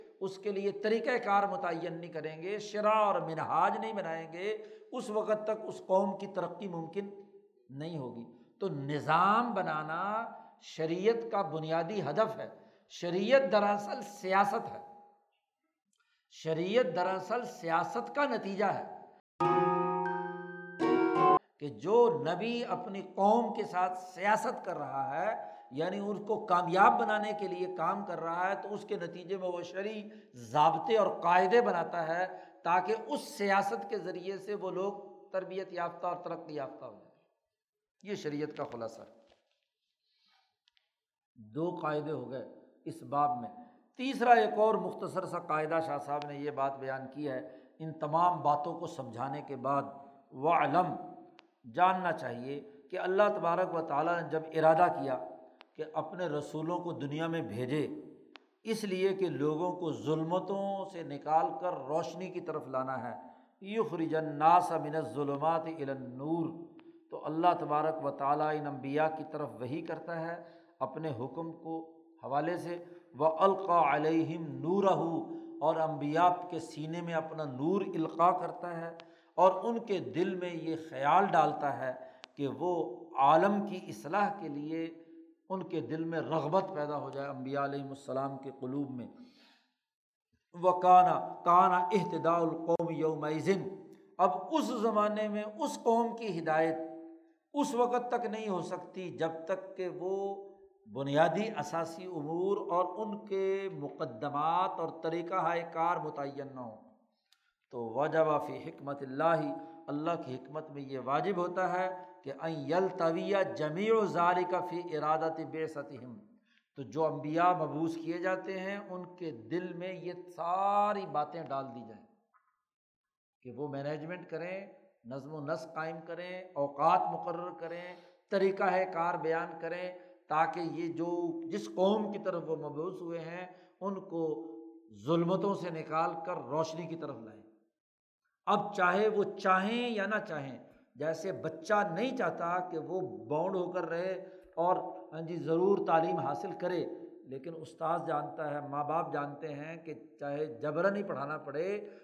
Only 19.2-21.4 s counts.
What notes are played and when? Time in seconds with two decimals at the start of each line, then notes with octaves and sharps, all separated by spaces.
19.40 F3 F#4 G#5 A#5 D#6
20.06 G6
20.80 E4 F#4 A#4
21.15 F#3 F#4 A4 F#5 G5 C6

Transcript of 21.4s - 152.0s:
کہ جو نبی اپنی قوم کے ساتھ سیاست کر رہا ہے یعنی اس کو کامیاب بنانے کے لیے کام کر رہا ہے، تو اس کے نتیجے میں وہ شرعی ضابطے اور قاعدے بناتا ہے تاکہ اس سیاست کے ذریعے سے وہ لوگ تربیت یافتہ اور ترقی یافتہ ہو جائے یہ شریعت کا خلاصہ۔ دو قاعدے ہو گئے اس باب میں۔ تیسرا ایک اور مختصر سا قاعدہ شاہ صاحب نے یہ بات بیان کی ہے، ان تمام باتوں کو سمجھانے کے بعد و علم جاننا چاہیے کہ اللہ تبارک و تعالیٰ نے جب ارادہ کیا کہ اپنے رسولوں کو دنیا میں بھیجے، اس لیے کہ لوگوں کو ظلمتوں سے نکال کر روشنی کی طرف لانا ہے یخرجن ناس من ظلمات نور تو اللہ تبارک و تعالیٰ ان انبیاء کی طرف وہی کرتا ہے، اپنے حکم کو حوالے سے وہ القاء علیہم نور اور انبیاء کے سینے میں اپنا نور القاع کرتا ہے، اور ان کے دل میں یہ خیال ڈالتا ہے کہ وہ عالم کی اصلاح کے لیے ان کے دل میں رغبت پیدا ہو جائے امبیا علیہم السلام کے قلوب میں۔ وہ کانا کانا احتدا القوم یوم اب اس زمانے میں اس قوم کی ہدایت اس وقت تک نہیں ہو سکتی جب تک کہ وہ بنیادی اثاثی امور اور ان کے مقدمات اور طریقہ کار متعین نہ ہوں۔ تو وجب فی حکمت اللہ اللہ کی حکمت میں یہ واجب ہوتا ہے کہ یل طویہ جمیع و ظال کا فی ارادت بے ستم تو جو امبیا مبوس کیے جاتے ہیں، ان کے دل میں یہ ساری باتیں ڈال دی جائیں۔ کہ وہ مینجمنٹ کریں، نظم و نسق قائم کریں، اوقات مقرر کریں، طریقہ کار بیان کریں تاکہ یہ جو جس قوم کی طرف وہ مبوس ہوئے ہیں، ان کو ظلمتوں سے نکال کر روشنی کی طرف لائیں۔ اب چاہے وہ چاہیں یا نہ چاہیں، جیسے بچہ نہیں چاہتا کہ وہ باؤنڈ ہو کر رہے اور ہاں جی ضرور تعلیم حاصل کرے، لیکن استاذ جانتا ہے، ماں باپ جانتے ہیں کہ چاہے جبرن ہی پڑھانا پڑے،